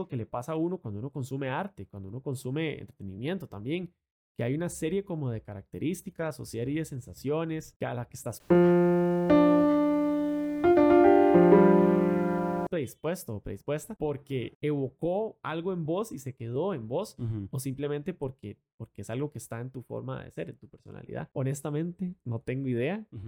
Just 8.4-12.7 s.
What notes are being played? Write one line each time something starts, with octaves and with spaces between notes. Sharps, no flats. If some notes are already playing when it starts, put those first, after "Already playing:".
F3
D4
F4
D4
F4
G4
F3
G3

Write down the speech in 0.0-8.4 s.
lo que le pasa a uno cuando uno consume arte, cuando uno consume entretenimiento también que hay una serie como de características o serie de sensaciones a la que estás